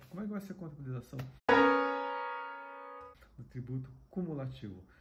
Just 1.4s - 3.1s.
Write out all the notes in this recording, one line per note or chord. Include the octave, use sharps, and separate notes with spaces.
B3 C#4 A#4 B4 C#5 A#5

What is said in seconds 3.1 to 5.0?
do tributo cumulativo?